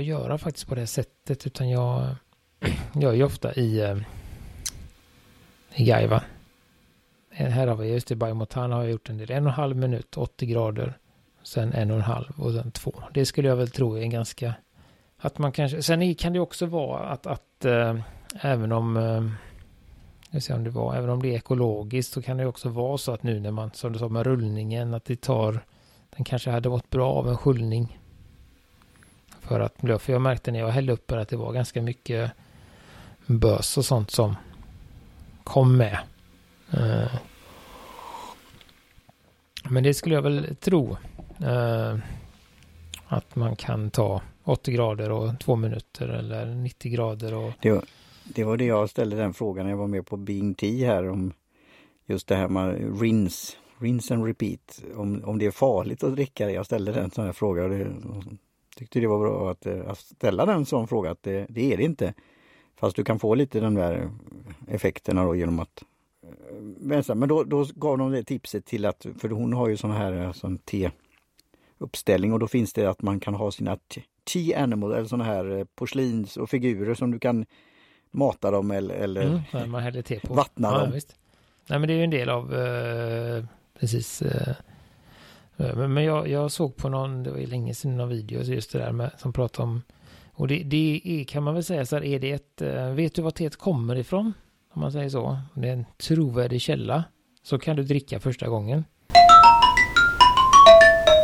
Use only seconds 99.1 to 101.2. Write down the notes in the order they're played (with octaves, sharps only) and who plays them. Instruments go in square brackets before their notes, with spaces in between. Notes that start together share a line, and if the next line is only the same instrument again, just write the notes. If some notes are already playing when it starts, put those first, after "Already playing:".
[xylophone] F5
E6
A#5
B5
B6
F6
B5
C6
C#6
E5
A6
D#5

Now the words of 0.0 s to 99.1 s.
göra faktiskt på det sättet. Utan jag gör ju ofta i, eh, i Gaiva. Eh, här har vi just i Biomontana har jag gjort en del. En och en halv minut, 80 grader. Sen en och en halv och sen två. Det skulle jag väl tro är en ganska... Att man kanske... Sen kan det också vara att, att äh, även om... Äh, jag ser om det var, även om det är ekologiskt så kan det också vara så att nu när man, som du sa med rullningen, att det tar... Den kanske hade mått bra av en sköljning. För att, för jag märkte när jag hällde upp att det var ganska mycket bös och sånt som kom med. Eh, men det skulle jag väl tro. Eh, att man kan ta 80 grader och två minuter eller 90 grader. Och... Det, var, det var det jag ställde den frågan när jag var med på Bing Tea här om just det här med rinse, rinse and repeat. Om, om det är farligt att dricka det. Jag ställde den sån här fråga och det, tyckte det var bra att, att ställa den sån fråga att det, det är det inte. Fast du kan få lite de där effekterna då genom att eh, men då, då gav de det tipset till att, för hon har ju sån här sån te-uppställning och då finns det att man kan ha sina tea animal eller såna här eh, porslins och figurer som du kan mata dem eller, eller mm, vattna ja, dem. Visst. Nej men det är ju en del av eh, precis eh, Eh, men, men jag, jag, såg på någon, det var ju länge sedan, någon video just det där med, som pratade om och det, det är, kan man väl säga så här, är det ett, eh, vet du var teet kommer ifrån? Om man säger så. Det är en trovärdig källa. Så kan du dricka första gången.